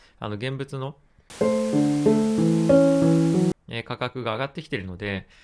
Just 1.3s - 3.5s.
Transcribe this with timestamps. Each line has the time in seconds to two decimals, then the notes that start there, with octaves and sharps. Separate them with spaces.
1.41 A3 C5
1.73 D3
2.06 A3
2.38 E3
2.69 C#4
3.02 E3
3.34 F#3